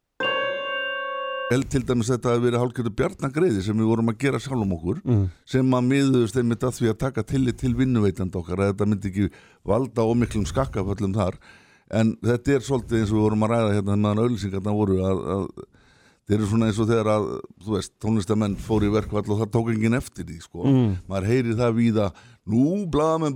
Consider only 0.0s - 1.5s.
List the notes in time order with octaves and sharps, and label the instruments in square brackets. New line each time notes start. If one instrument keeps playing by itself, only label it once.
[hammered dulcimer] C5 C#5 [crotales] G6 F7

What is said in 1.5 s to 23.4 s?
held til dæmis þetta að vera hálfgerðu bjarnagreiði sem við vorum að gera sjálfum okkur Mm. sem að miðuðust einmitt að því að taka tillit til vinnuveitandi okkar að þetta myndi ekki valda ómiklum skakkaföllum þar en þetta er svolítið eins og við vorum að ræða hérna meðan auðlýsingarna voru að, að þeir eru svona eins og þegar að þú veist, tónlistamenn fóru í verkvall og það tók enginn eftir því sko Mm. maður heyri það víða nú blaðamenn